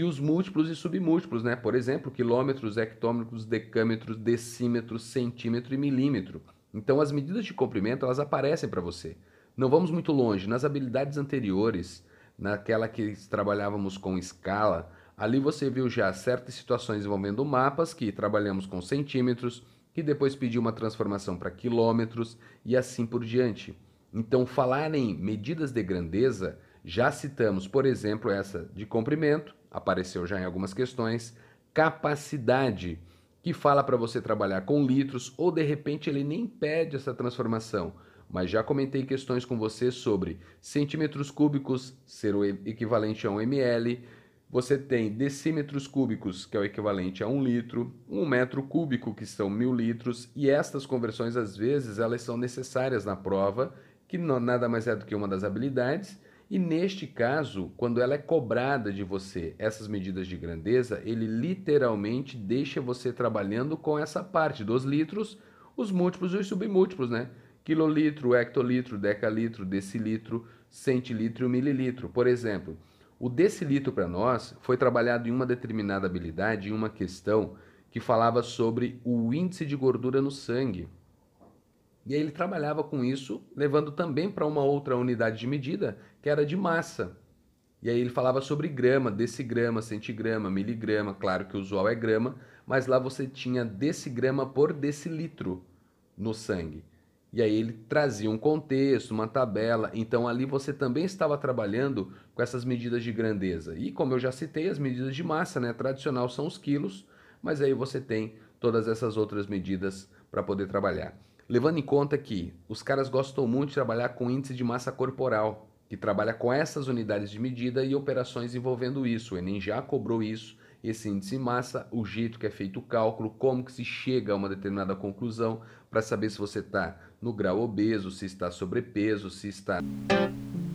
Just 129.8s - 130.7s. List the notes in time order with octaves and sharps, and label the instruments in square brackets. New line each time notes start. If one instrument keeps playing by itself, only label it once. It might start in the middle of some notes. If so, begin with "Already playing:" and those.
Already playing: [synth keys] B2 G#3 C#4
[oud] F3 G3
[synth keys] D3 F3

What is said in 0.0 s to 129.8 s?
os múltiplos e submúltiplos, né? Por exemplo, quilômetros, hectômetros, decâmetros, decímetros, centímetro e milímetro. Então as medidas de comprimento elas aparecem para você. Não vamos muito longe. Nas habilidades anteriores, naquela que trabalhávamos com escala, ali você viu já certas situações envolvendo mapas que trabalhamos com centímetros, que depois pediu uma transformação para quilômetros e assim por diante. Então, falar em medidas de grandeza, já citamos, por exemplo, essa de comprimento, apareceu já em algumas questões, capacidade, que fala para você trabalhar com litros, ou de repente ele nem pede essa transformação mas já comentei questões com você sobre centímetros cúbicos ser o equivalente a um ml, você tem decímetros cúbicos, que é o equivalente a um litro, um metro cúbico, que são mil litros, e estas conversões, às vezes, elas são necessárias na prova, que não, nada mais é do que uma das habilidades, e neste caso, quando ela é cobrada de você essas medidas de grandeza, ele literalmente deixa você trabalhando com essa parte dos litros, os múltiplos e os submúltiplos, né? quilolitro, hectolitro, decalitro, decilitro, centilitro e mililitro. Por exemplo, o decilitro para nós foi trabalhado em uma determinada habilidade, em uma questão que falava sobre o índice de gordura no sangue. E aí ele trabalhava com isso, levando também para uma outra unidade de medida, que era de massa. E aí ele falava sobre grama, decigrama, centigrama, miligrama, claro que o usual é grama, mas lá você tinha decigrama por decilitro no sangue. E aí ele trazia um contexto, uma tabela. Então ali você também estava trabalhando com essas medidas de grandeza. E como eu já citei, as medidas de massa, né? Tradicional são os quilos, mas aí você tem todas essas outras medidas para poder trabalhar. Levando em conta que os caras gostam muito de trabalhar com índice de massa corporal, que trabalha com essas unidades de medida e operações envolvendo isso. O Enem já cobrou isso esse índice de massa, o jeito que é feito o cálculo, como que se chega a uma determinada conclusão para saber se você está no grau obeso, se está sobrepeso, se está